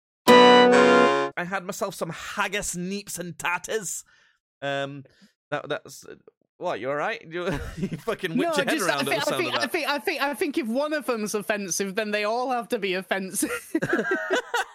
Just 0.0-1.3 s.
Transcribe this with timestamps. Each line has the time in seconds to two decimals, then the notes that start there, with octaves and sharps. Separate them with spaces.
0.28 F#2 D3 B3 B5
0.72 C#3 F4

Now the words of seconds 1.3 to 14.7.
I had myself some haggis, neeps, and tatters. Um, that that's what you all right? You, you fucking whip your head just, I around at think, I, think, I think, I think, I think if one of them's offensive, then they all have to be offensive.